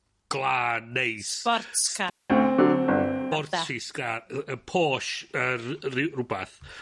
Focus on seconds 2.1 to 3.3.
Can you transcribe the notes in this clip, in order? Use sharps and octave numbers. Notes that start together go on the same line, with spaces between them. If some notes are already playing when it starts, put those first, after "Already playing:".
D2 C4
D3 F#3
G1